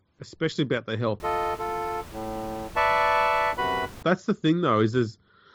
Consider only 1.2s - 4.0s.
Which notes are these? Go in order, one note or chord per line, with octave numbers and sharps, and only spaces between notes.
F4 A4 D#5
F4 A4
A2
B4 D5 E5 A5 C#6
F#2 C3 F#4 B4 B5